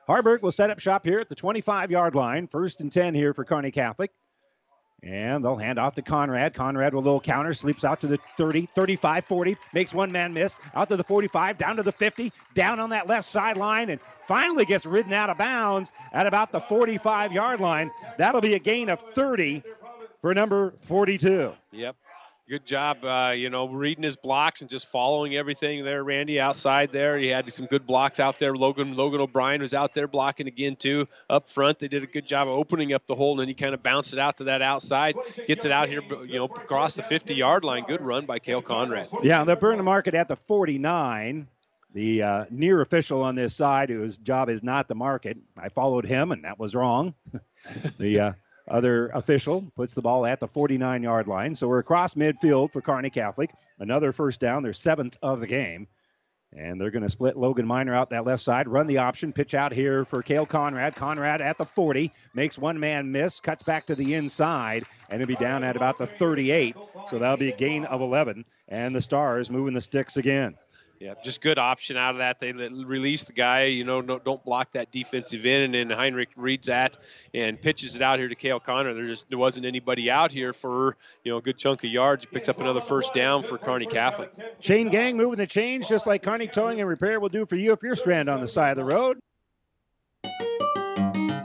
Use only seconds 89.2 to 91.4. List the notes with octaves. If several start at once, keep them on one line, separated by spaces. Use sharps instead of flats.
F#5
A#4
D5
G4
G2
D#4
C#3